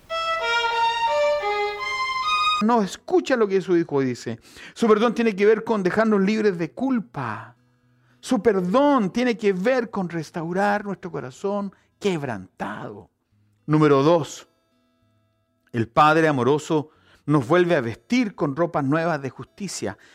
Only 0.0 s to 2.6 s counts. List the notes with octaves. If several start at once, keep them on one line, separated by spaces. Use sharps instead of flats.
E5
A#4
A#5
D5
G#4
C6
D#6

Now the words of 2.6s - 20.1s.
No, escucha lo que su Hijo dice. Su perdón tiene que ver con dejarnos libres de culpa. Su perdón tiene que ver con restaurar nuestro corazón quebrantado. Número dos, el Padre amoroso nos vuelve a vestir con ropas nuevas de justicia.